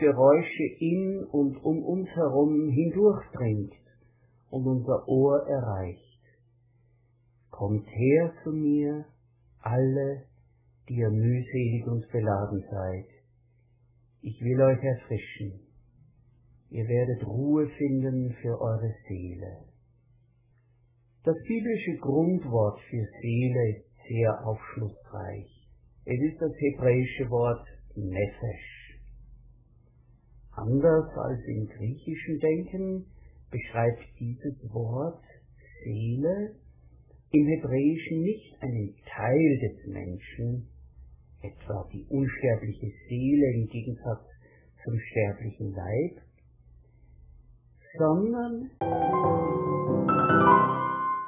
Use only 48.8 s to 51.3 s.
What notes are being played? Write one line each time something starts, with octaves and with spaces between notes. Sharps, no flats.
E2 G5
F#5
D3 F#3 G5
C6
E2
D3 F#3
D2
C3 E3 G3
D2 E6
E6
C3 E3 G3 F#6
D6
B5
C6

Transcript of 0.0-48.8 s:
Geräusche in und um uns herum hindurchdringt und unser Ohr erreicht. Kommt her zu mir, alle, die ihr mühselig und beladen seid. Ich will euch erfrischen. Ihr werdet Ruhe finden für eure Seele. Das biblische Grundwort für Seele ist sehr aufschlussreich. Es ist das hebräische Wort Nefesh. Anders als im griechischen Denken beschreibt dieses Wort Seele im Hebräischen nicht einen Teil des Menschen, etwa die unsterbliche Seele im Gegensatz zum sterblichen Leib, sondern